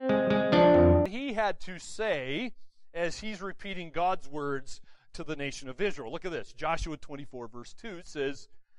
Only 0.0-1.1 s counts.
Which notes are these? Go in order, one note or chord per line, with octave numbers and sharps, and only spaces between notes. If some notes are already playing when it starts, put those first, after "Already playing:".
Already playing: C4
G#3
G#3
F3 D4
F2